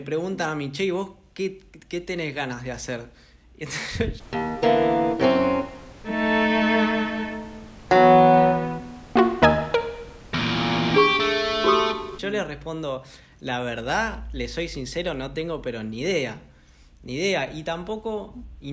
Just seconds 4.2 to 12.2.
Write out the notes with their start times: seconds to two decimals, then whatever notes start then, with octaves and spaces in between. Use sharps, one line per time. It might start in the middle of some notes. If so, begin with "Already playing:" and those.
4.33 D#2
4.62 D3 E3 A#3 B3
5.19 F#2 F#3 C4 C#4
6.09 A3 D#4 A4
7.91 E3 F#3 B3
9.16 A#3 F4 F#4
9.42 D#2 A#4 D#5 G#5 E6
9.74 A#4
10.34 E2 A#2
10.94 D4 G4 G#4 C#6
11.20 A3
11.64 F#4 G4 D#6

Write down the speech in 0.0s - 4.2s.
preguntan a mí, che, ¿y vos qué, qué tenés ganas de hacer? Y entonces